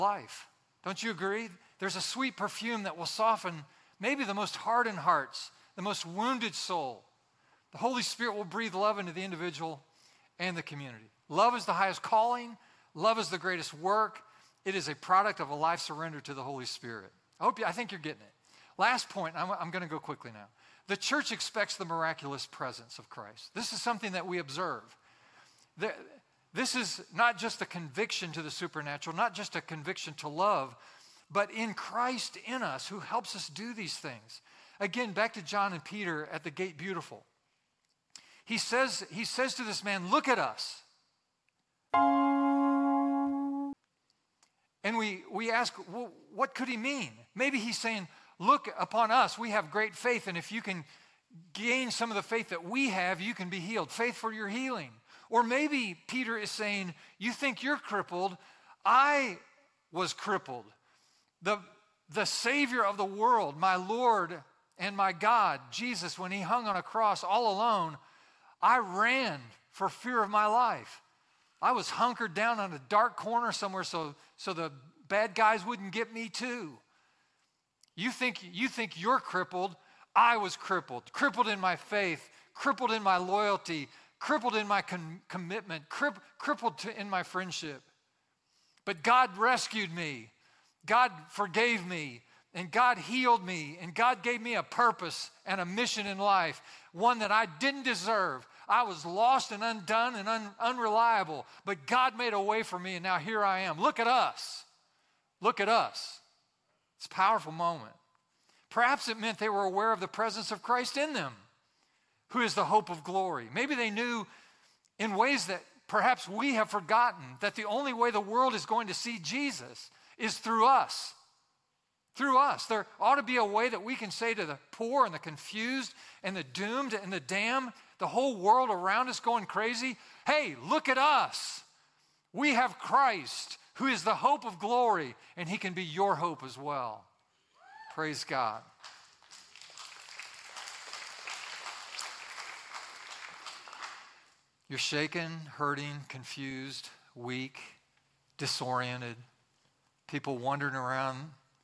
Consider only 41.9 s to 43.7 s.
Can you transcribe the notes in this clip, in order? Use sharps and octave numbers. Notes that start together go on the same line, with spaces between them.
C#4 F5 G#5 C6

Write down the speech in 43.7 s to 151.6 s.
And we, we ask, well, what could he mean? Maybe he's saying, Look upon us. We have great faith, and if you can gain some of the faith that we have, you can be healed. Faith for your healing. Or maybe Peter is saying, You think you're crippled. I was crippled. The, the Savior of the world, my Lord and my God, Jesus, when he hung on a cross all alone, I ran for fear of my life. I was hunkered down on a dark corner somewhere so, so the bad guys wouldn't get me too. You think, you think you're crippled. I was crippled, crippled in my faith, crippled in my loyalty, crippled in my con- commitment, crip- crippled to, in my friendship. But God rescued me. God forgave me. And God healed me. And God gave me a purpose and a mission in life, one that I didn't deserve. I was lost and undone and un- unreliable, but God made a way for me, and now here I am. Look at us. Look at us. It's a powerful moment. Perhaps it meant they were aware of the presence of Christ in them, who is the hope of glory. Maybe they knew in ways that perhaps we have forgotten that the only way the world is going to see Jesus is through us. Through us. There ought to be a way that we can say to the poor and the confused and the doomed and the damned, the whole world around us going crazy, hey, look at us. We have Christ, who is the hope of glory, and he can be your hope as well. Praise God. You're shaken, hurting, confused, weak, disoriented, people wandering around